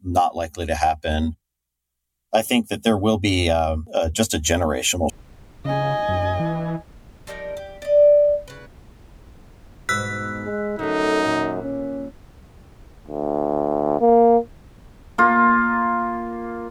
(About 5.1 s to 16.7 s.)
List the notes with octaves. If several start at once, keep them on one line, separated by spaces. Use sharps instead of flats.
C#3 D#5 G#5
F#2
E3
F3 G3 D#4 A#4
G4
D5 D#5
C#3 B4
G#2 B2 E6 F#6 B6
G#3
F#2 D3 A3 D#4
D#2 A#2
C#4
D2
A#3
A#3 F4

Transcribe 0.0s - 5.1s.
not likely to happen I think that there will be uh, uh, just a generational